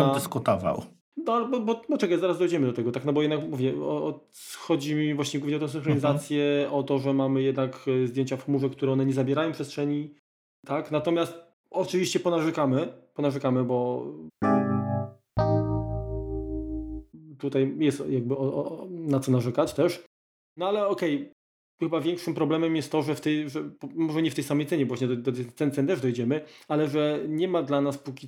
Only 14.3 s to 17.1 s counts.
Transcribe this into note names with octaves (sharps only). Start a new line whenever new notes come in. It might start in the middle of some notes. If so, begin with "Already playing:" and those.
G#2 C3 G4 D5 E5 G#5
A1 D#4 G4